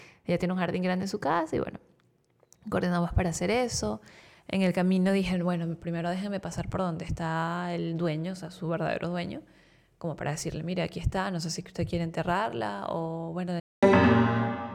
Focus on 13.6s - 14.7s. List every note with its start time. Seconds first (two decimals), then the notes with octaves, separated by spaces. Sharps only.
13.83 G3
13.93 F#2
14.04 A#2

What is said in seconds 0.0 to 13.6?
Ella tiene un jardín grande en su casa y bueno, coordinamos para hacer eso. En el camino dije, bueno, primero déjenme pasar por donde está el dueño, o sea, su verdadero dueño como para decirle, mire, aquí está, no sé si usted quiere enterrarla o bueno, la